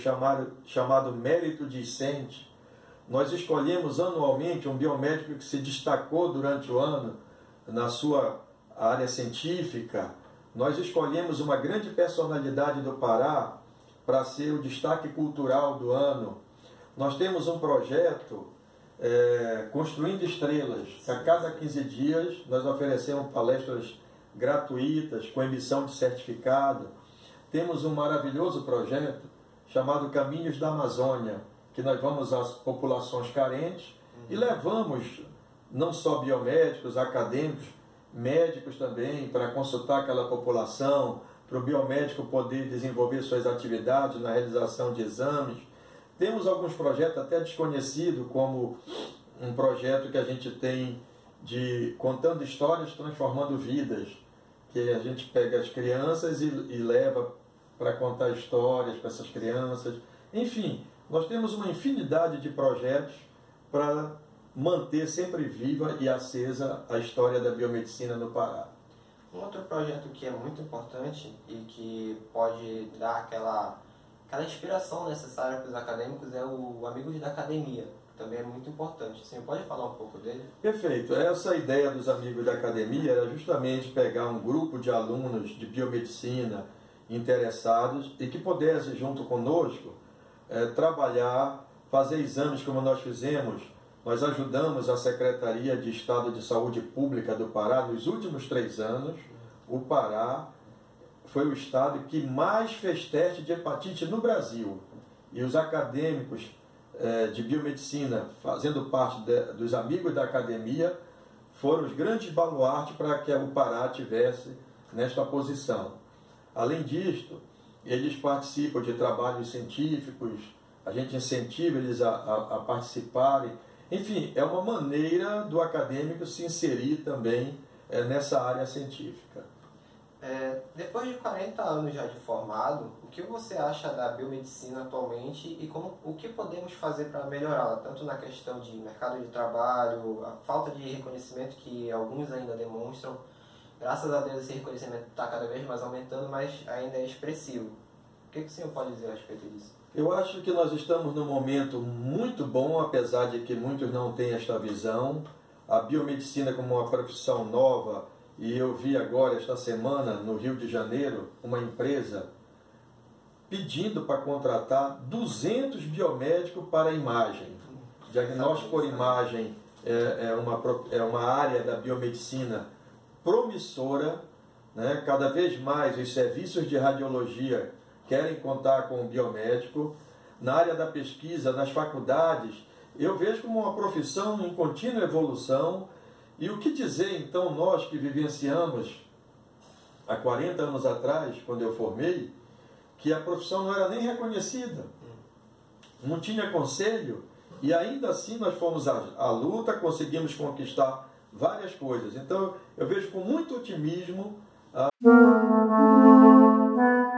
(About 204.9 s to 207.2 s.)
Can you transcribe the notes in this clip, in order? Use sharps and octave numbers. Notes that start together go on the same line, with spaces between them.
A#3 B3
A3
A3
A3
C#4
C4
B3